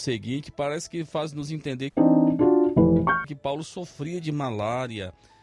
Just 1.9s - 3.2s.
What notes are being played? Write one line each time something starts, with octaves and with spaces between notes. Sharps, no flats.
E3 C4 D4 D#4
D4 F4 F#4
F1 E3 B4
C#6 F6 G6